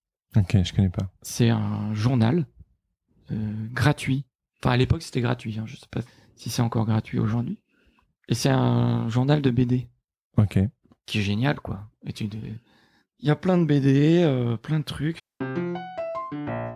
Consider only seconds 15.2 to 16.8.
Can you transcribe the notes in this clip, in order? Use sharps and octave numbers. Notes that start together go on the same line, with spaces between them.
C3
F3
F#5
E5
C6
D3
A#1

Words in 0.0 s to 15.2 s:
Ok, je connais pas. C'est un journal euh, gratuit. Enfin, à l'époque, c'était gratuit. Hein. Je sais pas si c'est encore gratuit aujourd'hui. Et c'est un journal de BD Ok. qui est génial, quoi. Et tu- Il y a plein de BD, euh, plein de trucs.